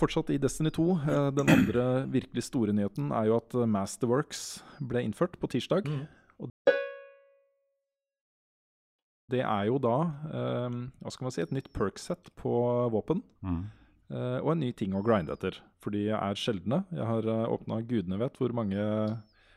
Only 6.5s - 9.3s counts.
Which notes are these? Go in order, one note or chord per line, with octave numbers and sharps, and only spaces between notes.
B4 C#5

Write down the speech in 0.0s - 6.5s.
fortsatt i Destiny 2. Eh, den andre virkelig store nyheten er jo at eh, Masterworks ble innført på tirsdag. Mm. Og